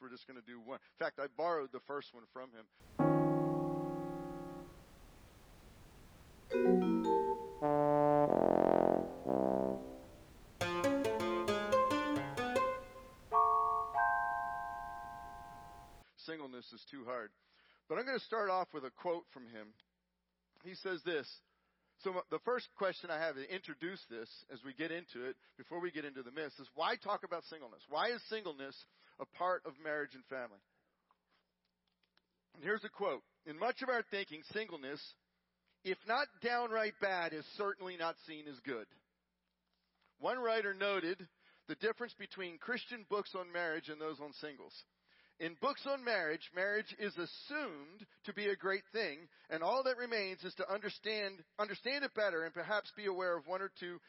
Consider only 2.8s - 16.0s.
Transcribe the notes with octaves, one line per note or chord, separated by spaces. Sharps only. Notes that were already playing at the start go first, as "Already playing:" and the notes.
D#3 F3 C#4
B3 F#4 G4 A#4 C5
F#3
A#3 E4
G4 A#4 A5
D3
F1
C2
F3
C#4
A3
F3
G#3
C5
D4
C#3
B3
C5
A4 F5 A5 A#5 C#6 D6
F5 G#5 A#5 C6 G6